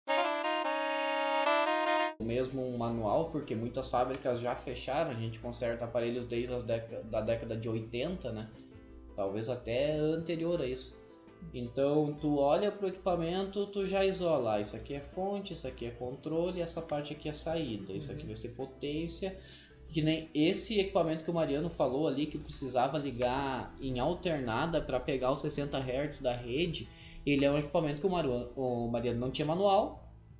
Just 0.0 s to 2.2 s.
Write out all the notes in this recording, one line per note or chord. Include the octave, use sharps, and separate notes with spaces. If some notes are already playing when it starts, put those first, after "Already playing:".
C#4 D#4
F4
D4 E4
D#4 F4
C#4 D#4
D4 E4
D#4 F4
D#4 F4
F4